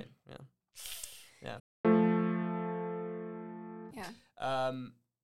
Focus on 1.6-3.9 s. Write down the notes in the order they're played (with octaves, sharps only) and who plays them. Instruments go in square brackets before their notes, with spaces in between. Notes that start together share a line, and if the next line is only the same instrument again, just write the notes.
[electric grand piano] F3 A3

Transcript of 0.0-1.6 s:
right. Yeah, yeah.